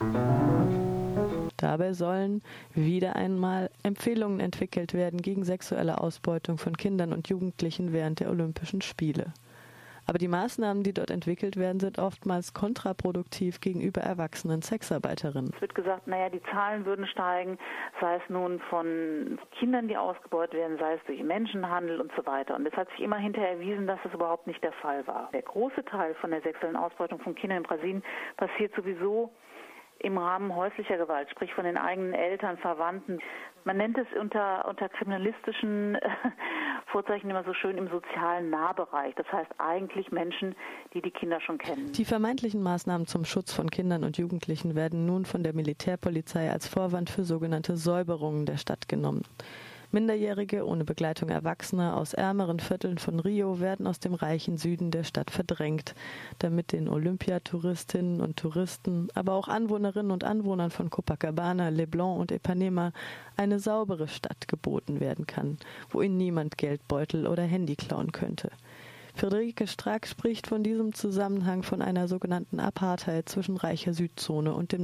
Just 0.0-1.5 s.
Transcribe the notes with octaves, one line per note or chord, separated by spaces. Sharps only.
A2
B2
C#3
D3
E3
F#3
G#3
E3